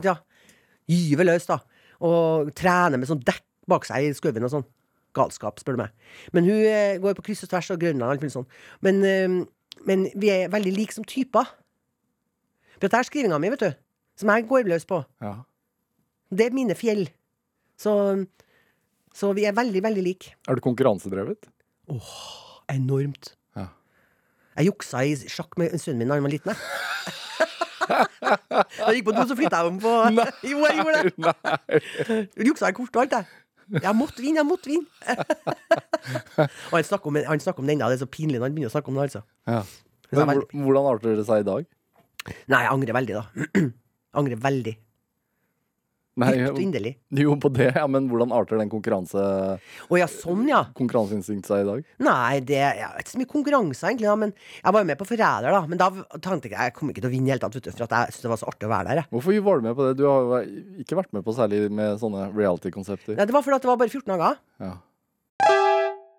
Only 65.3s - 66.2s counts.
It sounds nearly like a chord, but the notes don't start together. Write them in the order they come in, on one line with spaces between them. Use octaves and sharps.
G5 G#5 E5 G4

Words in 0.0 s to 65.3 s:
Ja. Løs, da. Og trener med sånn dekk bak seg i skauen og sånn. Galskap, spør du meg. Men hun eh, går på kryss og tvers og Grønland og alt mulig sånn. Men, eh, men vi er veldig like som typer. Dette er skrivinga mi, vet du. Som jeg går løs på. Ja. Det er mine fjell. Så, så vi er veldig, veldig like. Er du konkurransedrevet? Åh, Enormt. Ja. Jeg juksa i sjakk med sønnen min da han var liten. jeg. Da jeg gikk på do, så flytta jeg om på Jo, jeg gjorde det! Nei. Juksa i kort og alt, jeg. Jeg måtte vinne, jeg måtte vinne! og han snakker om, han snakker om den ennå. Det er så pinlig når han begynner å snakke om det, altså. Ja. Men, hvordan arter det seg i dag? Nei, jeg angrer veldig, da. angrer veldig. Nei, Dypt og inderlig. jo, på det, ja, men hvordan arter den konkurranse Å ja, sånn, ja. konkurranseinstinktet seg i dag? Nei, det jeg vet ikke så mye konkurranse, egentlig, da, men jeg var jo med på Forræder, da. Men da tenkte jeg jeg kom ikke til å vinne i hele tatt, vet du, for jeg syntes det var så artig å være der. Jeg. Hvorfor var du med på det? Du har jo ikke vært med på særlig med sånne reality-konsepter. Nei, det var fordi at det var bare 14 dager. Ja.